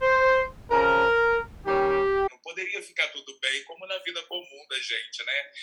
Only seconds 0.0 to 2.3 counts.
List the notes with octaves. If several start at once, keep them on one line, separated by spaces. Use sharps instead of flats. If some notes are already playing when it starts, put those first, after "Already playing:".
Already playing: C5
C#3 F3 C4 A#4
D#3 G3 C#4 G4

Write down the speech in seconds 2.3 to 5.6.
Não poderia ficar tudo bem como na vida comum da gente, né?